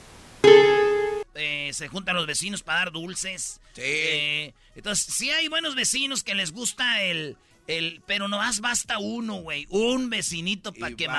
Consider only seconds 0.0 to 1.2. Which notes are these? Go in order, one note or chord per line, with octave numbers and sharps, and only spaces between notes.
G#4 A4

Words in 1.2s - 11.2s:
Eh, se juntan los vecinos para dar dulces. Sí. Eh, entonces, sí hay buenos vecinos que les gusta el... el pero nomás basta uno, güey. Un vecinito para que vale.